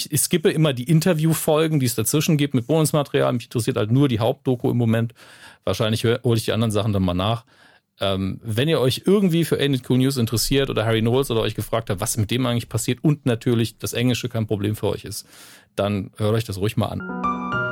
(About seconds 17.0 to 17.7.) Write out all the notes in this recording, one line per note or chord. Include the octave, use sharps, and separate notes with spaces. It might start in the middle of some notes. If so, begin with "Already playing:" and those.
Already playing: F#3 F6
B3
D6
B2 F6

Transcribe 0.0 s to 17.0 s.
Ich, ich skippe immer die Interviewfolgen, die es dazwischen gibt mit Bonusmaterial. Mich interessiert halt nur die Hauptdoku im Moment. Wahrscheinlich hole ich die anderen Sachen dann mal nach. Ähm, wenn ihr euch irgendwie für Ain't Cool News interessiert oder Harry Knowles oder euch gefragt habt, was mit dem eigentlich passiert und natürlich das Englische kein Problem für euch ist, dann hört euch das ruhig mal an.